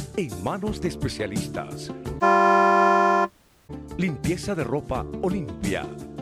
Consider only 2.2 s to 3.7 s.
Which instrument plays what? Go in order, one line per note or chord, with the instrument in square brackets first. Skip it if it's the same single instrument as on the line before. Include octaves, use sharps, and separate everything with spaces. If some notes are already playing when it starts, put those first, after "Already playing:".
[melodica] G3 F4